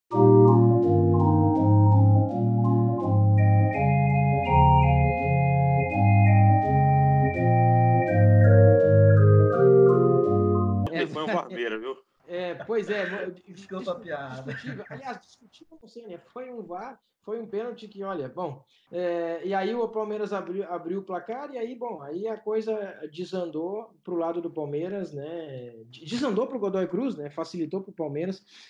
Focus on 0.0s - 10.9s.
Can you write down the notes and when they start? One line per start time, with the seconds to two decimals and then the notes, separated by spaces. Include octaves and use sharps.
0.12 A#2 G3 A#3 D#4 G4
0.48 C#4 F4
0.84 G2 D#3 A#3
1.20 C4 D#4
1.57 G#2 F3 G#3 C4
1.93 C#4
2.30 A#2 G3 A#3
2.65 C#4 F4
3.02 G#2 F3 G#3 C4
3.38 D#5 G5
3.74 F2 C#3 G3 F5 G#5
4.10 F5 G#5
4.46 D#2 C#3 F3 G5 A#5
4.82 F5 G#5
5.19 F2 C#3 F3
5.91 G#2 G3 C4 F5 G#5
6.27 D#5 G5
6.64 F2 C#3 G#3 C4
7.35 A#2 F3 C4 D#5 G5
8.08 G#2 F3 A#3 C5 D#5
8.44 A#4 C#5
8.81 G#2 D#3 G#3
9.17 G#4 C5
9.53 C3 F3 A#3 G4 A#4
9.89 F4 G#4
10.25 G2 G3 A#3